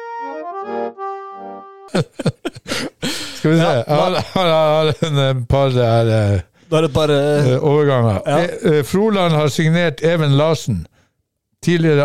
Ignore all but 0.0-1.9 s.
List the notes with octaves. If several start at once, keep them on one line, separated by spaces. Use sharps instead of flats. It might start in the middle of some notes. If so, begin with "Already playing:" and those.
Already playing: A#4
C#4
D#4
F4
G4
A#2 G3 A#3 G#4
G4
G2 G3 A#3